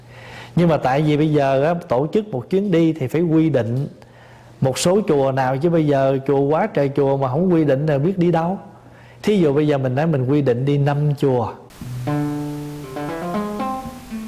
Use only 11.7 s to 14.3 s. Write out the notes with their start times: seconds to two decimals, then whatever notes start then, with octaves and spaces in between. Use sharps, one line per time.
11.81 B2
12.07 D3
12.84 C3
12.96 D3
13.08 E3
13.22 F3
13.34 G#3
13.59 C4
13.85 B3
14.10 A3